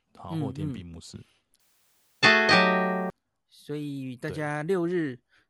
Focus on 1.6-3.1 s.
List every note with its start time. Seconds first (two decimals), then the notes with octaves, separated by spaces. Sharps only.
2.23 A3 F#4 G#4 A5
2.49 F#3 G4 D#5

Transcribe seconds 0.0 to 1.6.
好，后天闭幕式。